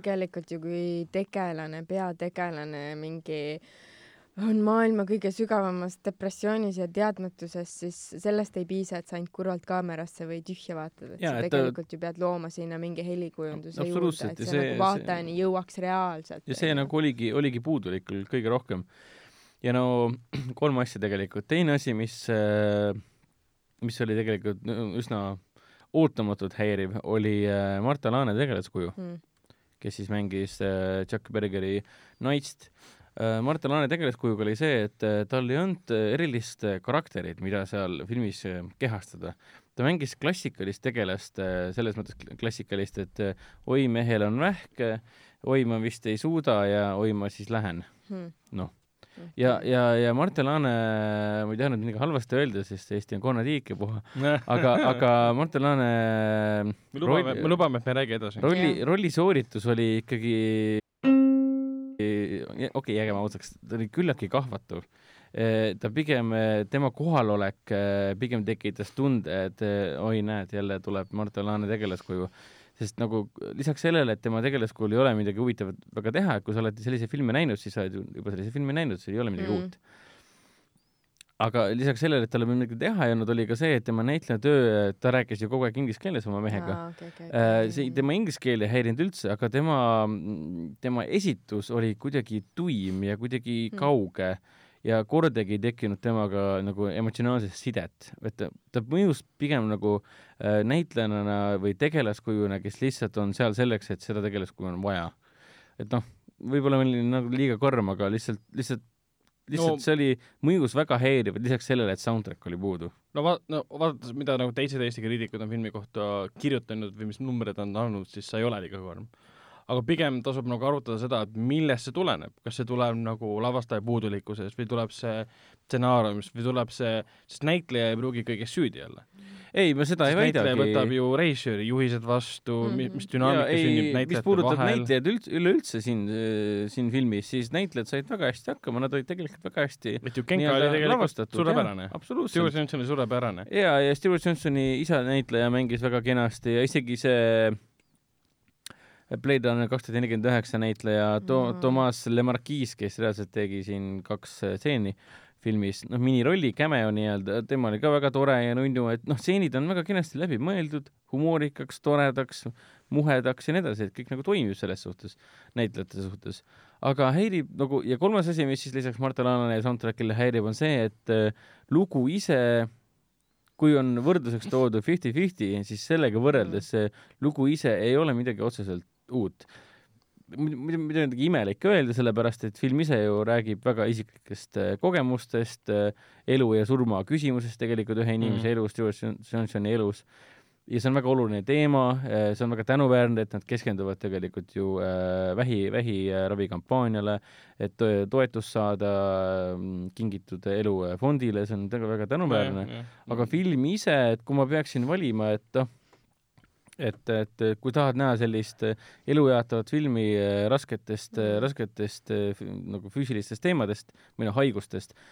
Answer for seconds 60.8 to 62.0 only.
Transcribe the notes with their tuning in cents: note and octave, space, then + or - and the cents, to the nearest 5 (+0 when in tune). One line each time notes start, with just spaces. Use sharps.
C4 +35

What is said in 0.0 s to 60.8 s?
tegelikult ju kui tegelane, peategelane mingi on maailma kõige sügavamas depressioonis ja teadmatuses, siis sellest ei piisa, et sa ainult kurvalt kaamerasse või tühja vaatad, et Jaa, sa ta- tegelikult ju pead looma sinna mingi helikujunduse juurde, et ja see, see- see nagu vaatajani jõuaks reaalselt. ja see nagu oligi, oligi puudulik küll kõige rohkem. ja no kolm asja tegelikult, teine asi, mis, mis oli tegelikult üsna ootamatult häiriv, oli äh, Marta Laane tegelaskuju, mm.. kes siis mängis äh, Chuck Bergeri naist äh, Martin Laane tegelaskujuga oli see, et äh, tal ei olnud äh, erilist äh, karakterit, mida seal filmis äh, kehastada. ta mängis klassikalist tegelast äh, selles mõttes kl- klassikalist, et äh, oi, mehel on vähk, oi, ma vist ei suuda ja oi, ma siis lähen Hmm. noh, ja, ja, ja Martin Laane, ma ei taha nüüd midagi halvasti öelda, sest Eesti on konnatiik ja puha, aga, aga Martin Laane me lubame, me lubame, et me ei räägi edasi. rolli rolli sooritus oli ikkagi,